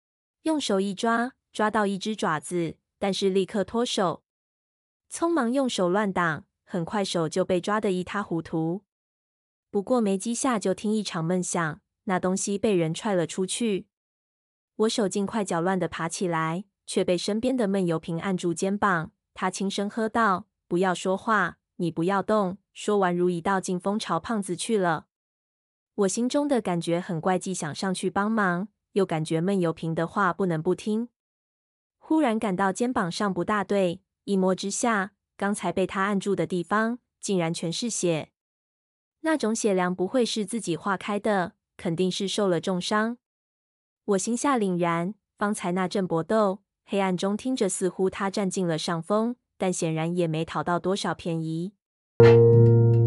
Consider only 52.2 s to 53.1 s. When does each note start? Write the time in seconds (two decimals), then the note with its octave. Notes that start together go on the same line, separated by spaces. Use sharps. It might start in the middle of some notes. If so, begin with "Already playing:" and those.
Already playing: A#2 A#4
52.53 A#2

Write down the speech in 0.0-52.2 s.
用手一抓，抓到一只爪子，但是立刻脱手。匆忙用手乱挡，很快手就被抓得一塌糊涂。不过没几下，就听一场闷响，那东西被人踹了出去。我手劲快脚乱的爬起来，却被身边的闷油瓶按住肩膀。他轻声喝道：“不要说话，你不要动。”说完，如一道劲风朝胖子去了。我心中的感觉很怪，既想上去帮忙，又感觉闷油瓶的话不能不听。忽然感到肩膀上不大对，一摸之下，刚才被他按住的地方，竟然全是血。那种血量不会是自己化开的，肯定是受了重伤。我心下凛然，方才那阵搏斗，黑暗中听着似乎他占尽了上风，但显然也没讨到多少便宜。